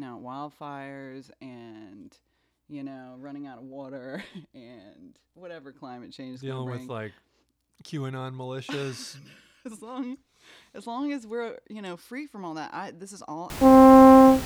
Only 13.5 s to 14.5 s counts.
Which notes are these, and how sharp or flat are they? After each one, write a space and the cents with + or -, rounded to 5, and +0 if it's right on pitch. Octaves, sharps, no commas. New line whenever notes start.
C4 +15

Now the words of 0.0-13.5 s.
out wildfires and you know running out of water and whatever climate change is dealing bring. with like QAnon militias. as long as long as we're you know free from all that i this is all